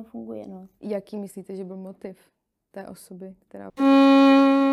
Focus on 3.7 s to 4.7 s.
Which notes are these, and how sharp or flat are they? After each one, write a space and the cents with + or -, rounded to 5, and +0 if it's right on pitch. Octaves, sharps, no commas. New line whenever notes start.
C#4 -25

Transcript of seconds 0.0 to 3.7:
funguje. No. Jaký myslíte, že byl motiv té osoby, která